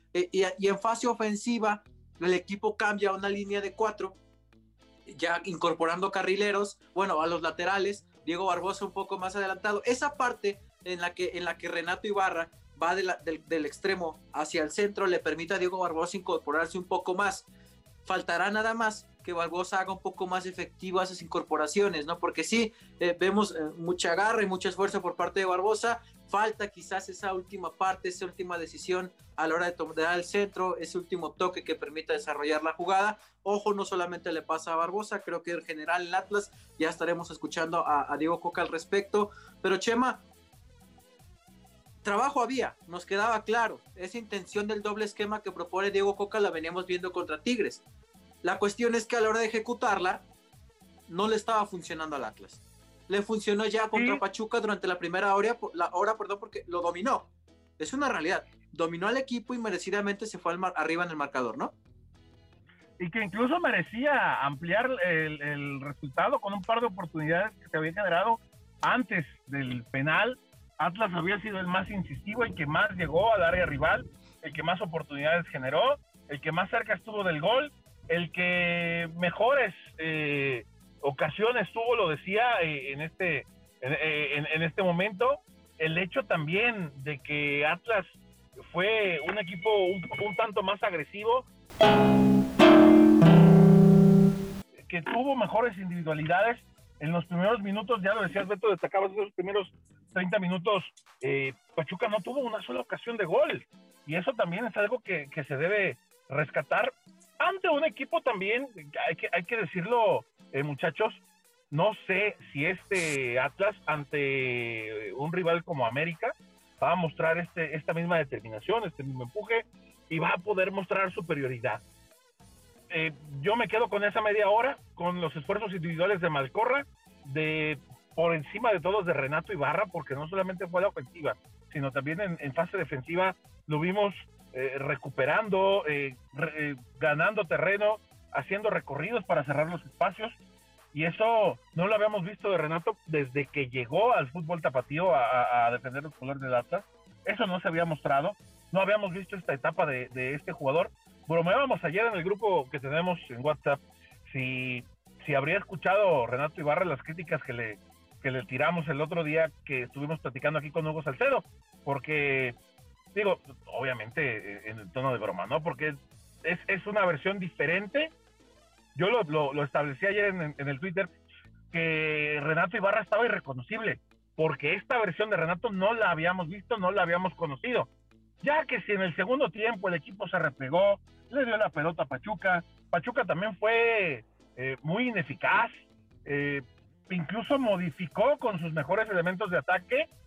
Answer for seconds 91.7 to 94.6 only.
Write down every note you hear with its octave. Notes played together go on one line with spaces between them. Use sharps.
C2 G#4 E5
A3 D#4 F4 D5 E5
E3 G3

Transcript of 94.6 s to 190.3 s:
que tuvo mejores individualidades en los primeros minutos, ya lo decías Beto, destacabas esos primeros 30 minutos, eh, Pachuca no tuvo una sola ocasión de gol, y eso también es algo que, que se debe rescatar ante un equipo también, hay que, hay que decirlo, muchachos, no sé si este Atlas ante un rival como América va a mostrar este, esta misma determinación, este mismo empuje y va a poder mostrar superioridad. Eh, yo me quedo con esa media hora, con los esfuerzos individuales de Malcorra, de por encima de todos de Renato Ibarra, porque no solamente fue la ofensiva, sino también en, fase defensiva lo vimos eh, recuperando, eh, ganando terreno, haciendo recorridos para cerrar los espacios y eso no lo habíamos visto de Renato desde que llegó al fútbol tapatío a, defender los colores del Atlas. Eso no se había mostrado. No habíamos visto esta etapa de, este jugador. Bromeábamos ayer en el grupo que tenemos en WhatsApp si, si habría escuchado Renato Ibarra las críticas que le, que le tiramos el otro día que estuvimos platicando aquí con Hugo Salcedo. Porque, digo, obviamente en el tono de broma, ¿no? Porque es, es una versión diferente yo lo, establecí ayer en, el Twitter, que Renato Ibarra estaba irreconocible, porque esta versión de Renato no la habíamos visto, no la habíamos conocido. Ya que si en el segundo tiempo el equipo se replegó, le dio la pelota a Pachuca, Pachuca también fue eh, muy ineficaz, eh, incluso modificó con sus mejores elementos de ataque,